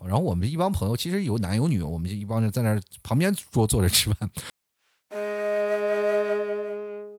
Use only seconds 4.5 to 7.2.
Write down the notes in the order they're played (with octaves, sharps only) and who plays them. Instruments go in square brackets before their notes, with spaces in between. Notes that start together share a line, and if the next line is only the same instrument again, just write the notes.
[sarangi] G#3 [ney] D#5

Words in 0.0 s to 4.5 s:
然后我们一帮朋友，其实有男有女，我们就一帮人在那旁边桌坐着吃饭。